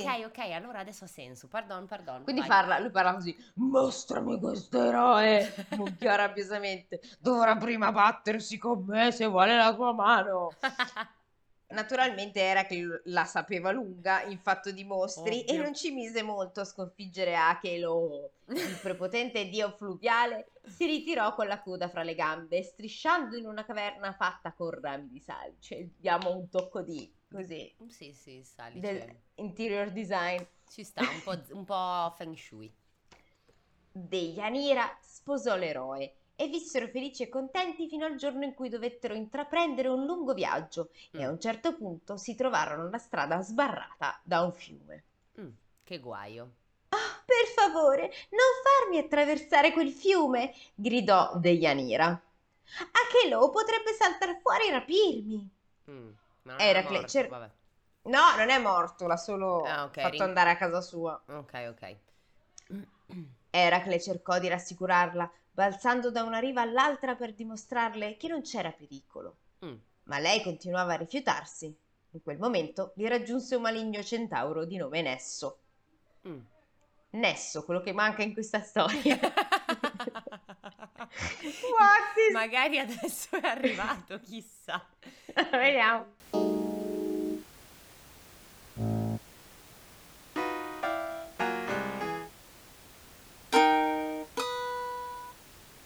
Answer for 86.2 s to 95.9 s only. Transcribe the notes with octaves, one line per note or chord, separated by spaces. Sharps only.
G3 A3 D#4 F#4 G#4
A1
D#4 F4 F#4 B4
E4 D5 F5 G5
F#3 A#3 F4 F#5 G#5 A#5
C2 G3 G#3 F#6
E3 G#4
D#4 F4 A#4 G5
B4 D#6